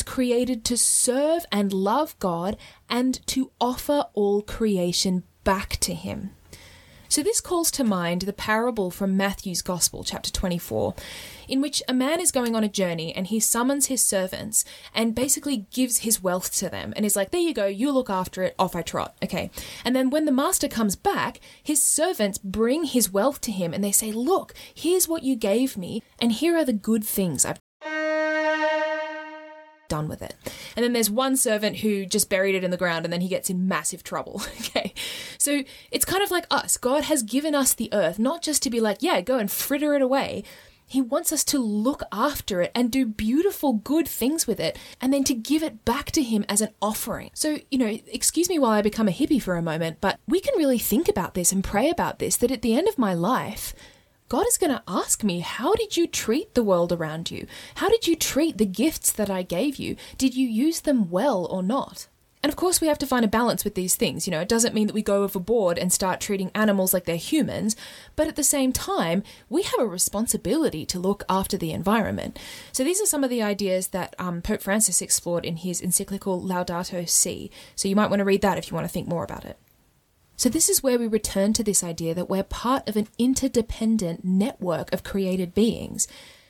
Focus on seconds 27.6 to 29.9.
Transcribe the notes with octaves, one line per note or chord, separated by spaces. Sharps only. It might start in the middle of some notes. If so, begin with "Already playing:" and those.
D#4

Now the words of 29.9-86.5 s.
done with it. And then there's one servant who just buried it in the ground and then he gets in massive trouble. okay. So it's kind of like us. God has given us the earth, not just to be like, Yeah, go and fritter it away he wants us to look after it and do beautiful, good things with it, and then to give it back to Him as an offering. So, you know, excuse me while I become a hippie for a moment, but we can really think about this and pray about this that at the end of my life, God is going to ask me, How did you treat the world around you? How did you treat the gifts that I gave you? Did you use them well or not? And of course, we have to find a balance with these things. You know, it doesn't mean that we go overboard and start treating animals like they're humans, but at the same time, we have a responsibility to look after the environment. So these are some of the ideas that um, Pope Francis explored in his encyclical Laudato Si. So you might want to read that if you want to think more about it. So, this is where we return to this idea that we're part of an interdependent network of created beings